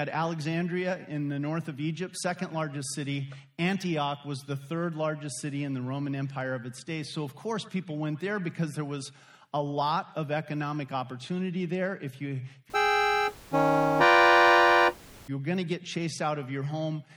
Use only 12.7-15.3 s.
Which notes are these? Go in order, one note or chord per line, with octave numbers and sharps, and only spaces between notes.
G#4 G5 E6
D#3 C#4
F4 B4 D5 G5 A#5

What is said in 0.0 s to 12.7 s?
had Alexandria in the north of Egypt, second largest city. Antioch was the third largest city in the Roman Empire of its day. So, of course, people went there because there was a lot of economic opportunity there. If, you, if